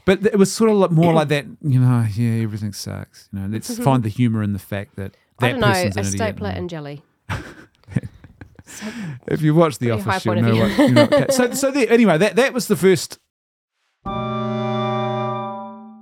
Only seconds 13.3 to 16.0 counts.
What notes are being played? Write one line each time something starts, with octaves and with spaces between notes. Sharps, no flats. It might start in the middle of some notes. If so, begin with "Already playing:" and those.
B2 G3 A3 D6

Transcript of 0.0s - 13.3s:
but it was sort of like more like that. You know, yeah, everything sucks. You know, let's find the humor in the fact that that I don't know person's a an stapler and- and jelly. If you watch The Office, you'll know view. what. You know, okay. So, so the, anyway, that that was the first.